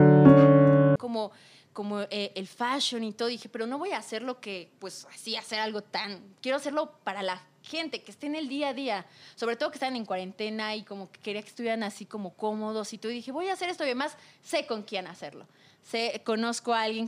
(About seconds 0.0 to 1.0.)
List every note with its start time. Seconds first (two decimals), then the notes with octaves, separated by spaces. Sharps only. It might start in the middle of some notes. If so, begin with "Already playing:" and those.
Already playing: D3 F#3
0.25 C#4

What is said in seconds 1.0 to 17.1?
como, como eh, el fashion y todo. dije, pero no voy a hacer lo que, pues así, hacer algo tan... Quiero hacerlo para la gente que esté en el día a día, sobre todo que están en cuarentena y como que quería que estuvieran así como cómodos y todo. Y dije, voy a hacer esto y además sé con quién hacerlo. Sé, conozco a alguien